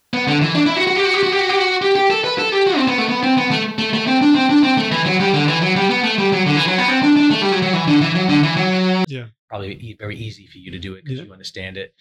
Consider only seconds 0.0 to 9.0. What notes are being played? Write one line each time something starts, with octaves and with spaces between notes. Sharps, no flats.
B3
D3
E3
D4
E4
F#4
F#4
G4
F#4
G4
F#4
G4
F#4
G4
F#4
G4
G4
A4
B4
A4
G4
F#4
C4
B3
A3
B3
C4
B3
A3
A3
A3
C4
D4
C4
D4
C4
A3
E3
F#3
G3
D3
E3
F#3
G3
B3
A3
G3
F#3
D3
E3
F#3
B3
C4
D4
D4
A3
G3
F#3
F#3
E3
D3
E3
F#3
D3
E3
F#3